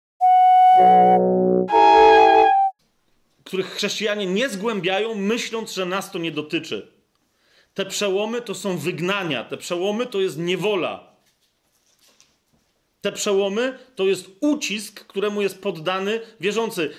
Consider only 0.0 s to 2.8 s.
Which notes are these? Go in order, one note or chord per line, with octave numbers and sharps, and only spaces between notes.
F#5
B1 F#3
E4 G4 A4 G#5 A#5
G5